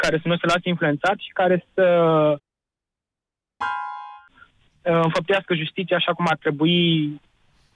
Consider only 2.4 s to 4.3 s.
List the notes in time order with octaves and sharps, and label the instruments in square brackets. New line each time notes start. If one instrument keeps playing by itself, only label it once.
[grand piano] G#5 B5 C6 F6 G6